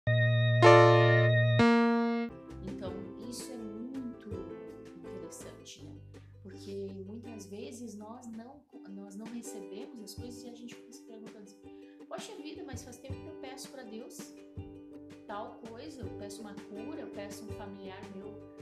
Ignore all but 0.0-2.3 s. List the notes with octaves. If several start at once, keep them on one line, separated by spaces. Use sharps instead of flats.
A#2 D#5 A#6
F4 A4 D5
A#3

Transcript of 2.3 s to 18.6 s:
Então isso é muito interessante, né? Porque muitas vezes nós não nós não recebemos as coisas e a gente fica se perguntando assim, Poxa vida, mas faz tempo que eu peço para Deus tal coisa, eu peço uma cura, eu peço um familiar meu